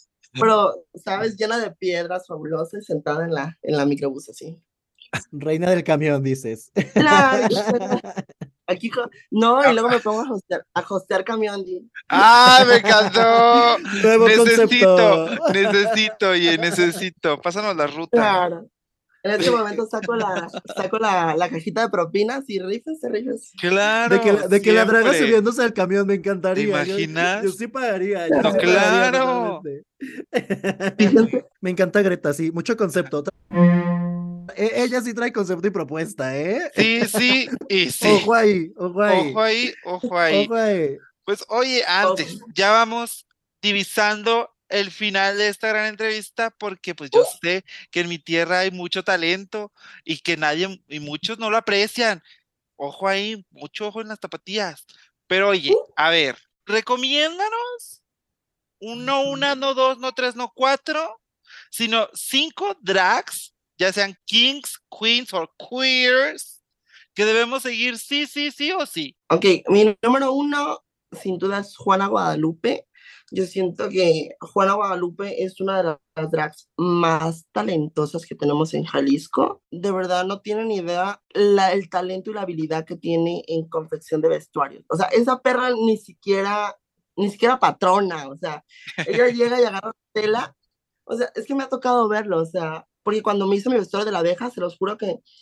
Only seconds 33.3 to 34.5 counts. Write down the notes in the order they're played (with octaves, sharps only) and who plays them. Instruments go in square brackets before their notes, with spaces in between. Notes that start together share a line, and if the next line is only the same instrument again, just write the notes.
[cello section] F3